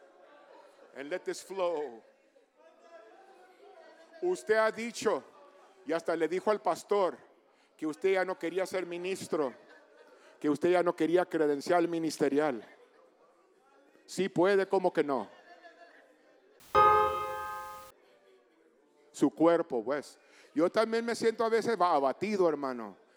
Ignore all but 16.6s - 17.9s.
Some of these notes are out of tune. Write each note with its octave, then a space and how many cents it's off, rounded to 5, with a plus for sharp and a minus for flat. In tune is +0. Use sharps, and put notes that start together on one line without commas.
G#4 +40 C5 +0 D#6 +0